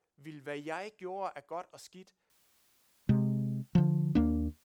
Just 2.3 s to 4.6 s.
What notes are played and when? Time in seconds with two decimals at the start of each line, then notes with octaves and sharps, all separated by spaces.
3.09 C3 G#3
3.75 D3 F3
4.15 D#2 A#3 D4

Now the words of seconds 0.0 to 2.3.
vil hvad jeg gjorde af godt og skidt,